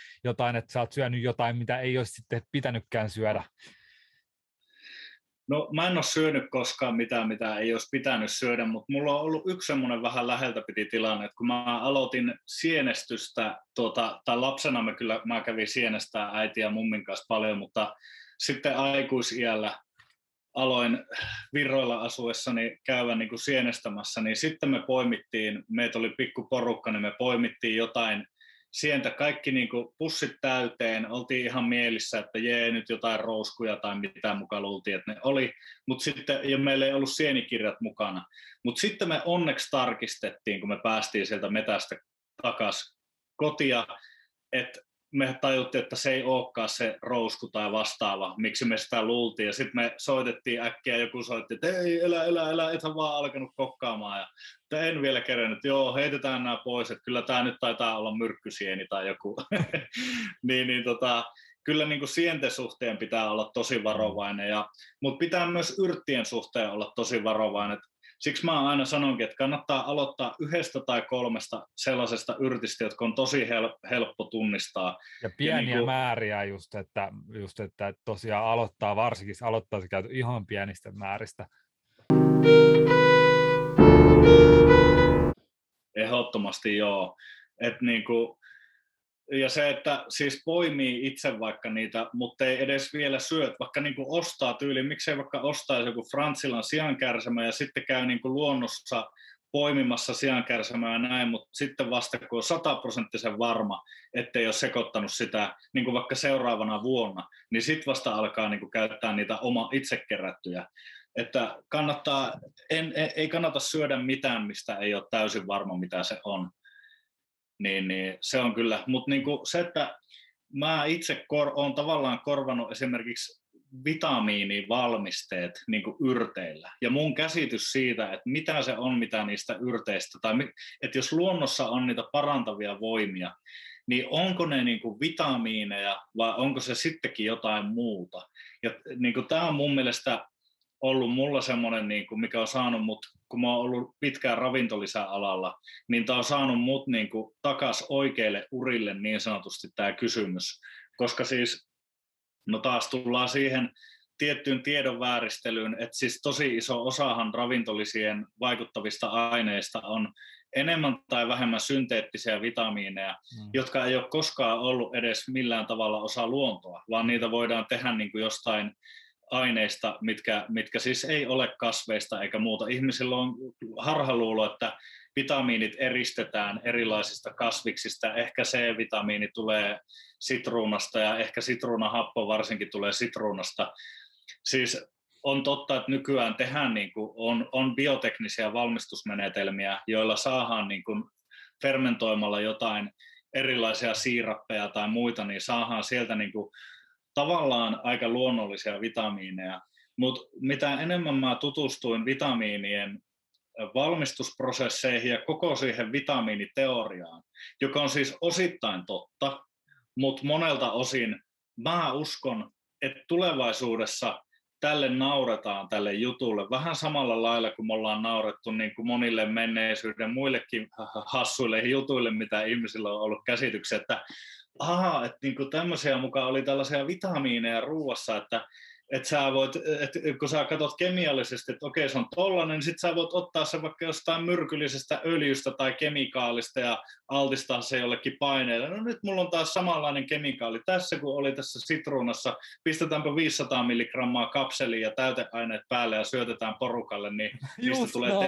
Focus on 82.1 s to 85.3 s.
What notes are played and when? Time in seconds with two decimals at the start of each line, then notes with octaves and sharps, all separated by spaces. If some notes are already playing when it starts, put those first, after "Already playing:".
Already playing: C3 D#3 F#3
82.44 A#4
82.88 B4
83.78 E1 D2 D3 F3 A4
84.23 A#4
84.68 B4